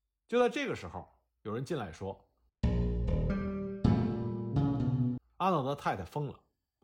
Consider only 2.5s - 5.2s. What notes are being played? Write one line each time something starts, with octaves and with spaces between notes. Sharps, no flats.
A#1
D#1
G3
A#2 G3 A3
C#3
B2